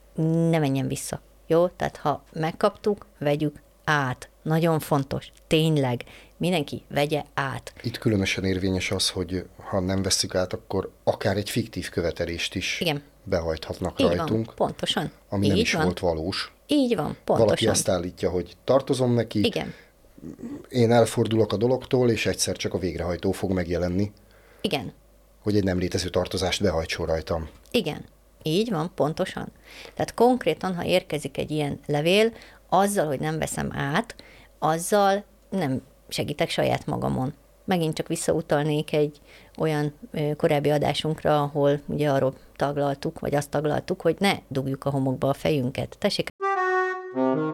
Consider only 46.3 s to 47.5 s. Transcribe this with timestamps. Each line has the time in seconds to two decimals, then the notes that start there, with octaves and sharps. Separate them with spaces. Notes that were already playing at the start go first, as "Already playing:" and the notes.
46.42 G4
46.55 F#4
47.14 C3
47.34 D#3